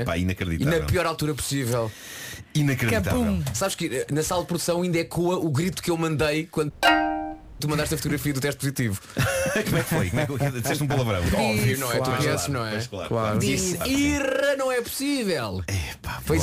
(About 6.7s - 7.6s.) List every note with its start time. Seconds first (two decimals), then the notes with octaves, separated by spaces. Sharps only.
6.83 D#4 F5 G5